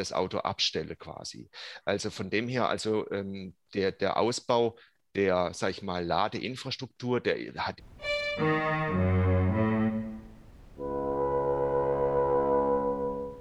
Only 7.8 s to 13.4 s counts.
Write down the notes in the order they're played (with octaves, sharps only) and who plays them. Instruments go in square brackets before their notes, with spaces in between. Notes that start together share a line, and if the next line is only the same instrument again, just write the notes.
[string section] D5
D#3
F#2
A2
[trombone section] C#2 B4